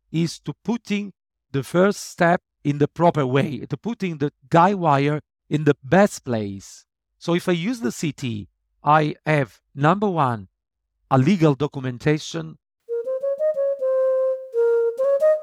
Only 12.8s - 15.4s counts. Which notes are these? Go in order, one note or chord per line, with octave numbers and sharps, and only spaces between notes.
A#4
C5
C#5
D#5
C#5
C5
A#4
C5
C#5
D#5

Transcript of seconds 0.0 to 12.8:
is to putting the first step in the proper way, to putting the guide wire in the best place. So if I use the CT, I have number one, a legal documentation